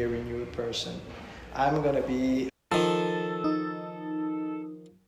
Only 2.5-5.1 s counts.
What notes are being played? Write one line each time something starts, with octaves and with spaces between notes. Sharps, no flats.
D#3 F3 A4
D#4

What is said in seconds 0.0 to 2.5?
a renewed person. I'm going to be